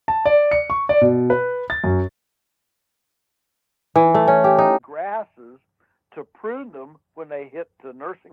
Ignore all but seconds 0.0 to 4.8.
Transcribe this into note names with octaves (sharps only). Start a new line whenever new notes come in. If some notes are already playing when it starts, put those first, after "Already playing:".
A5
D5
C#7
C#6
D5
B2
B4
A6
F#2
E3
A3
C#4
G4
D#4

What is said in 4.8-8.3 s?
grasses to prune them when they hit the nursing